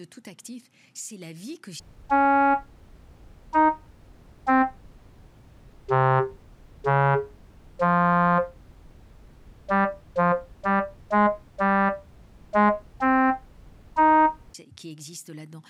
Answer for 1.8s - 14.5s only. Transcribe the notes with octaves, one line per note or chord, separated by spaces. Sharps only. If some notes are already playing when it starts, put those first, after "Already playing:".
C#4
D#4
C4
C3
C#3
F3
G3
F3
G3
G#3
G3
G#3
C4
D#4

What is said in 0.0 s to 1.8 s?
tout actif, c'est la vie